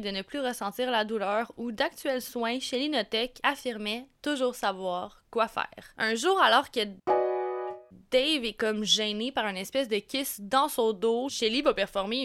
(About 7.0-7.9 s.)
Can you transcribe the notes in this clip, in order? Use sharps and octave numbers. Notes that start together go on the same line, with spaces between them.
F#4 B4 D5 D#5 G#5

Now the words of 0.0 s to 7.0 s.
de ne plus ressentir la douleur, ou d'actuels soins, Shelly Notek affirmait toujours savoir quoi faire. Un jour, alors que